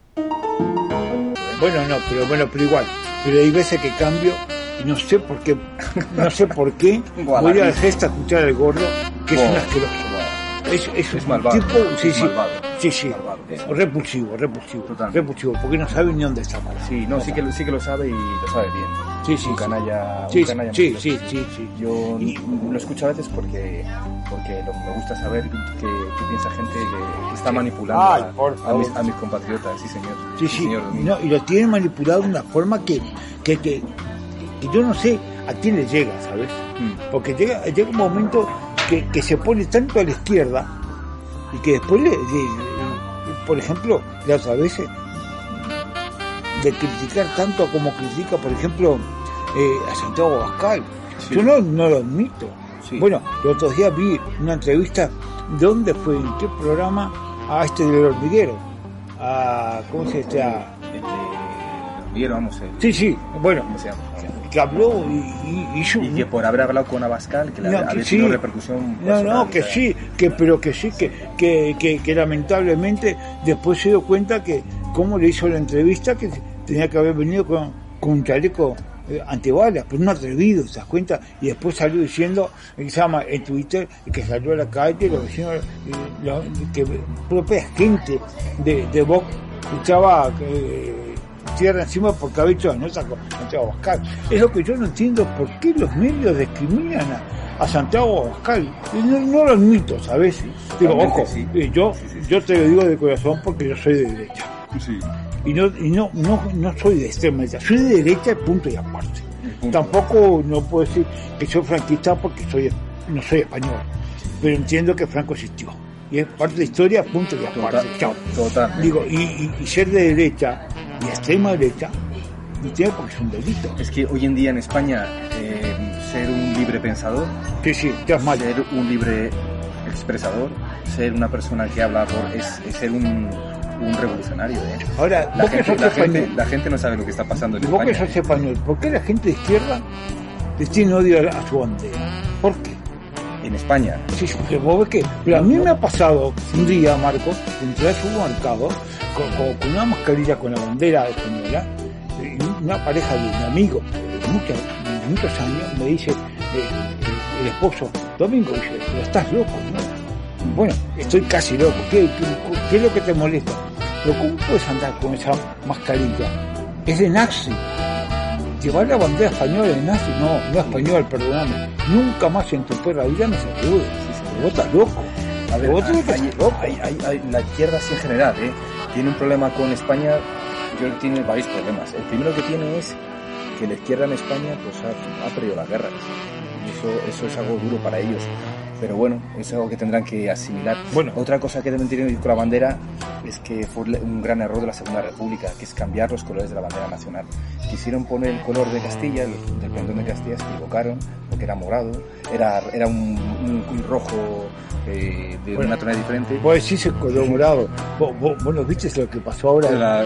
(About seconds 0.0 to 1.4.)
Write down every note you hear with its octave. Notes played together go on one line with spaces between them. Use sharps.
D#4
A#5
A4
F3
A#5
C#2
B3